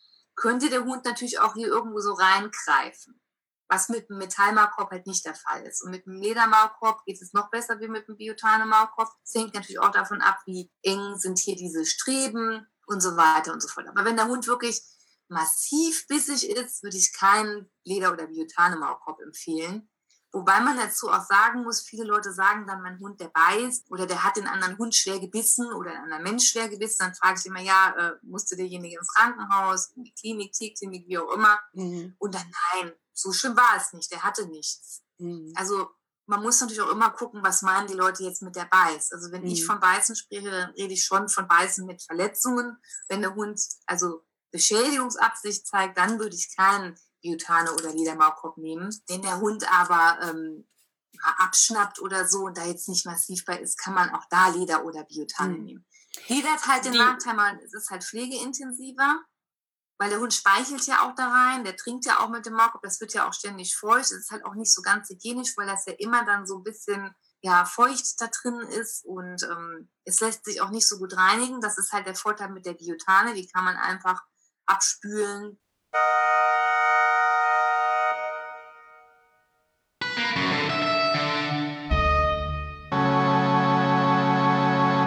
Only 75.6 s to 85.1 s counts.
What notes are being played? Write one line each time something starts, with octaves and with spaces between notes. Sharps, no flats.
A#4 D#5 F#5
B4
A#3
F#2
D3
E5
E5
D3
D2 D#5
C#3 F#3 A3 C#4